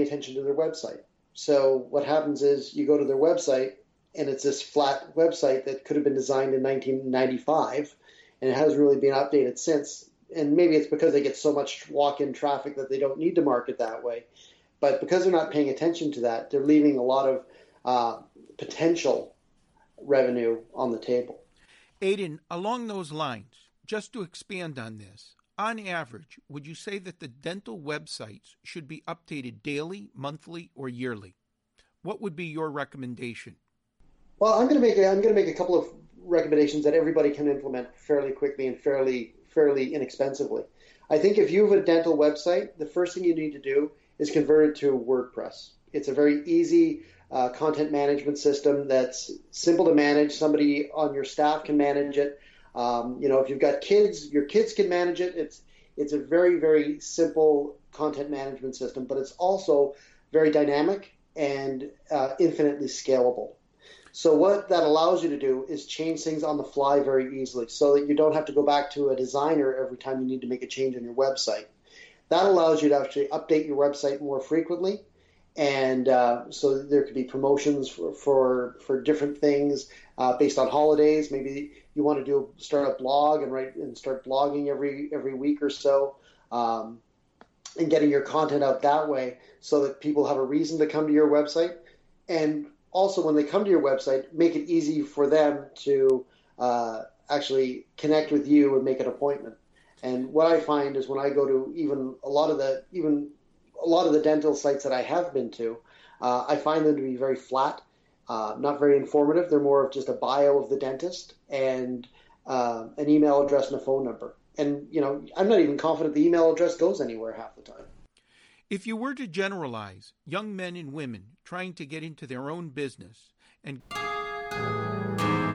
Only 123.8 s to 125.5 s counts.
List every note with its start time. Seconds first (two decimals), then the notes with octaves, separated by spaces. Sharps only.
123.91 G#4 F5 D6
124.51 A2 E3 G3 G#4 F#6
125.18 E2 G#2 C5 D6